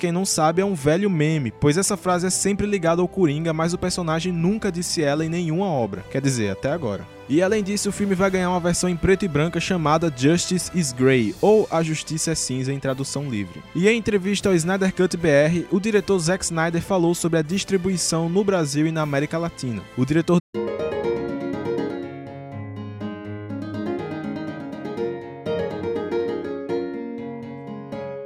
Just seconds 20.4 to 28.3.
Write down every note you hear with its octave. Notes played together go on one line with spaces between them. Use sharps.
G#3 F4 A#4
G#4 C#5
D#2 A#4 D#5
G#4 C#5
C#3 F4 A#4
C#4 F4
C#3 C#4
C#4 F4
C#3 D#4 G#4
F4 A#4
C#4 D#4 G#4
C#4 F4
C#3
C#3
G#2
G#3
G#3 D#4
G#2
G#3 C#4
D#4
G#3 D#4
C#4 F4
D#3 D#4 G#4
D#4
G#3 C#4
D#4
C#3 D#4
C#4
C#3 D#4
D#4 G#4
C#3 F4 A#4
C#3
F2 A#4 D#5
G#4 C#5
F2 D#4 G#4
F4 A#4
F3 D#4 G#4
F4 A#4
C#4
D#4 G#4
C#4 G#4 C#5
C#4 F4 A#4
A#3
C#3
C#3
G#3
C#3 G#4 C#5